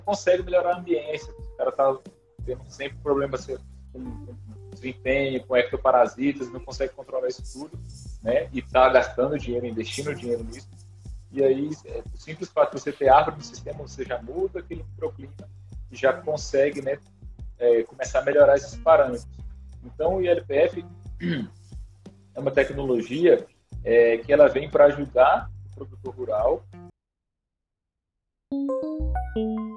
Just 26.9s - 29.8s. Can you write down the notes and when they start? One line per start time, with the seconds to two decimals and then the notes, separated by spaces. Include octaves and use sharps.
28.52 C#4
28.69 C5
28.83 D#4
29.00 B1
29.15 F#5
29.36 A3
29.57 C6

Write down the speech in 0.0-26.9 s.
consegue melhorar a ambiência. O cara está tendo sempre problemas com, desempenho, com ectoparasitas, não consegue controlar isso tudo, né? E está gastando dinheiro, investindo dinheiro nisso. E aí, é, o simples fato de você ter árvore no sistema, você já muda aquele microclima e já consegue, né, é, começar a melhorar esses parâmetros. Então, o ILPF é uma tecnologia é, que ela vem para ajudar o produtor rural